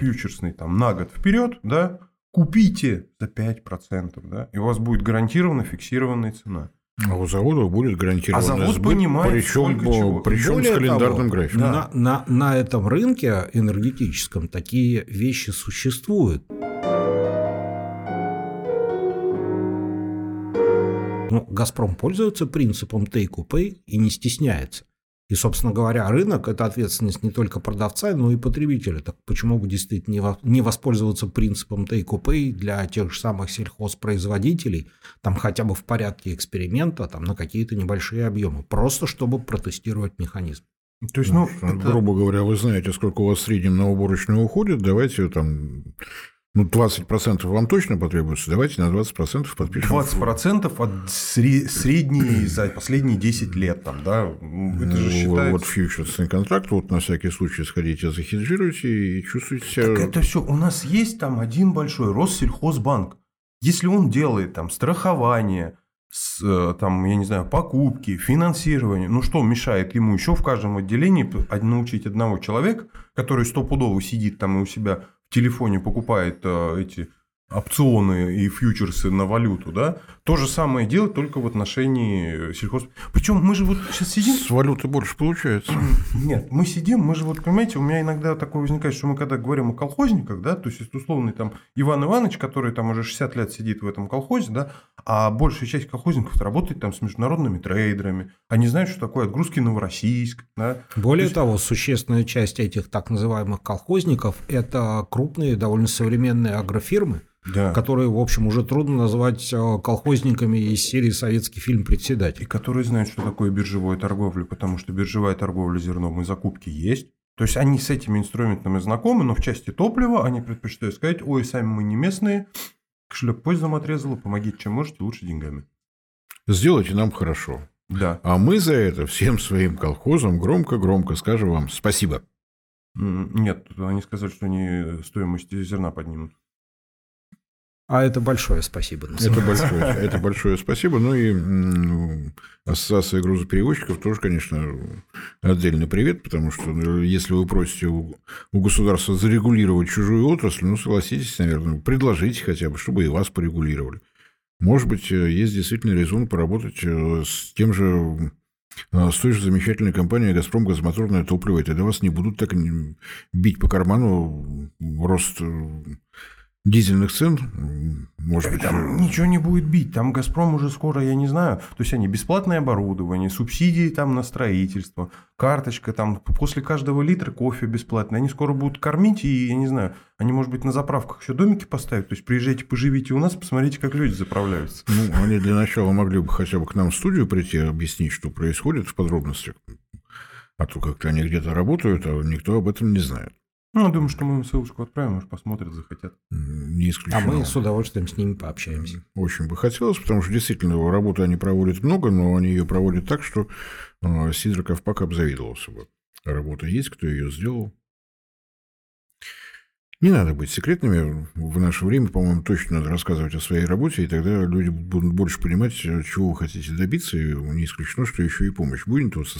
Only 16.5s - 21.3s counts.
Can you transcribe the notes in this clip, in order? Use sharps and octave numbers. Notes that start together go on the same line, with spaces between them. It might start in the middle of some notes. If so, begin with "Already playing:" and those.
Already playing: D3 G#3 B3
F5
G#2 F3 B3 D5
B4
D#5
F5
D3 F3 G#3 F#5
B4
A#4
F#4
F#4
G#2 D#3 F#3
G#2 F#3 D4 A#4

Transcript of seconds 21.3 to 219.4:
Но «Газпром» пользуется принципом take or pay и не стесняется. И, собственно говоря, рынок– это ответственность не только продавца, но и потребителя. Так почему бы действительно не во- не воспользоваться принципом take or pay для тех же самых сельхозпроизводителей, там хотя бы в порядке эксперимента, там на какие-то небольшие объемы, просто чтобы протестировать механизм. То есть, ну, Что, это- Грубо говоря, вы знаете, сколько у вас в среднем на уборочную уходит, давайте там, ну, 20% вам точно потребуется, давайте на 20% подпишем. 20% от сре- средней за последние 10 лет, там, да, это же Ну, считается... Вот фьючерсный контракт, вот на всякий случай сходите, захеджируйте и чувствуете себя... Так это все, у нас есть там один большой Россельхозбанк. Если он делает там страхование, с, э, там, я не знаю, покупки, финансирование, ну что мешает ему еще в каждом отделении од- научить одного человека, который стопудово сидит там и у себя телефоне покупает э, эти опционы и фьючерсы на валюту, да, то же самое делать только в отношении сельхоз. Причем мы же вот сейчас сидим, С валюты больше получается. нет, мы сидим, мы же вот, понимаете, у меня иногда такое возникает, что мы когда говорим о колхозниках, да, то есть условный там Иван Иванович, который там уже 60 лет сидит в этом колхозе, да, а большая часть колхозников работает там с международными трейдерами, они знают, что такое отгрузки Новороссийск, да. Более То есть- того, существенная часть этих так называемых колхозников– это крупные, довольно современные агрофирмы, Да. которые, в общем, уже трудно назвать э, колхозниками из серии «Советский фильм И «Председатель». которые знают, что такое биржевая торговля, потому что биржевая торговля зерном и закупки есть. То есть они с этими инструментами знакомы, но в части топлива они предпочитают сказать, ой, сами мы не местные, Кошелек поездом отрезало, помогите, чем можете, лучше деньгами. Сделайте нам хорошо. Да. А мы за это всем своим колхозам громко-громко скажем вам спасибо. Нет, они сказали, что они стоимость зерна поднимут. А это большое спасибо. Это большое, это большое спасибо. Ну и Ассоциация грузоперевозчиков тоже, конечно, отдельный привет, потому что ну, если вы просите у, у государства зарегулировать чужую отрасль, ну, согласитесь, наверное, предложите хотя бы, чтобы и вас порегулировали. Может быть, есть действительно резон поработать э, с тем же э, с той же замечательной компанией «Газпром» газомоторное топливо, и тогда вас не будут так бить по карману рост э, дизельных цен, может быть... Там ничего не будет бить, там «Газпром» уже скоро, я не знаю, то есть они бесплатное оборудование, субсидии там на строительство, карточка там, после каждого литра кофе бесплатно, они скоро будут кормить, и, я не знаю, они, может быть, на заправках еще домики поставят, то есть приезжайте, поживите у нас, посмотрите, как люди заправляются. Ну, они для начала могли бы хотя бы к нам в студию прийти, объяснить, что происходит в подробностях, а то как-то они где-то работают, а никто об этом не знает. Ну, я думаю, что мы им ссылочку отправим, может, посмотрят, захотят. Не исключено. А мы с удовольствием с ними пообщаемся. Очень бы хотелось, потому что действительно работы они проводят много, но они ее проводят так, что э, Сидор Ковпак обзавидовался бы. Работа есть, кто ее сделал. Не надо быть секретными. В наше время, по-моему, точно надо рассказывать о своей работе, и тогда люди будут больше понимать, чего вы хотите добиться, и не исключено, что еще и помощь будет вот со